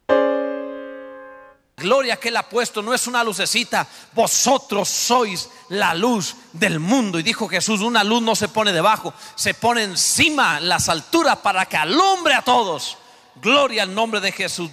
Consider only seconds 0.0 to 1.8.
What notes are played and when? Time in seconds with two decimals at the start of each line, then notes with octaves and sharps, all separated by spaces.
0.09 C#4 G#4 C5 D5